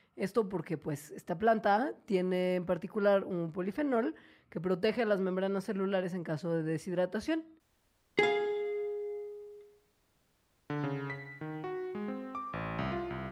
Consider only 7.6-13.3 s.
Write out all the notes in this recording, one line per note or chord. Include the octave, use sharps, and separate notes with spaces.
G#4 F5
D3
C#3
B6
D#3
F#4
G#3
C4
D6
A1
C2
F4
C2